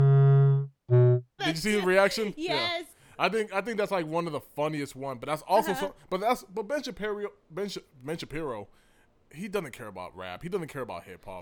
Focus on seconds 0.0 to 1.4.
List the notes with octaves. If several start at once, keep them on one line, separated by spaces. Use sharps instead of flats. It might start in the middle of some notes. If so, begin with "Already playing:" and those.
Already playing: C#3
B2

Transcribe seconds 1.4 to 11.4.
Did you see his too. reaction? Yes. Yeah. I think I think that's like one of the funniest one, but that's also Uh-huh. so, but that's but Ben Shapiro Ben, Sh- ben Shapiro, he doesn't care about rap. He doesn't care about hip hop.